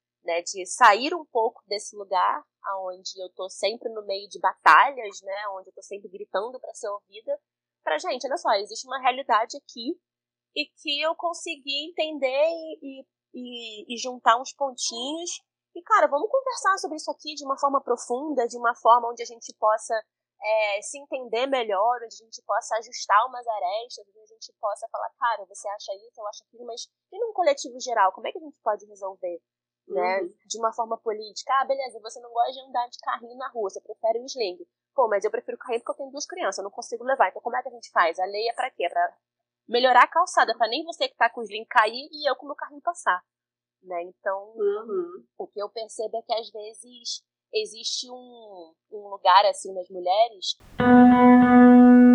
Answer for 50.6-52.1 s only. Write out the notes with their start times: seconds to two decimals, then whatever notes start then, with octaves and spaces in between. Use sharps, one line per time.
50.80 B3
51.12 B3
51.42 B3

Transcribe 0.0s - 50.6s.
né, de sair um pouco desse lugar aonde eu estou sempre no meio de batalhas, né, onde eu estou sempre gritando para ser ouvida, para gente, olha só, existe uma realidade aqui e que eu consegui entender e, e, e juntar uns pontinhos e, cara, vamos conversar sobre isso aqui de uma forma profunda, de uma forma onde a gente possa é, se entender melhor, onde a gente possa ajustar umas arestas, onde a gente possa falar, cara, você acha isso, eu acho aquilo, mas e num coletivo geral, como é que a gente pode resolver? Né? Uhum. De uma forma política. Ah, beleza, você não gosta de andar de carrinho na rua, você prefere o sling. Pô, mas eu prefiro carrinho porque eu tenho duas crianças, eu não consigo levar. Então como é que a gente faz? A lei é pra quê? Pra melhorar a calçada, pra nem você que tá com o sling cair e eu com o meu carrinho passar né? Então, uhum. o que eu percebo é que às vezes existe um, um lugar assim nas mulheres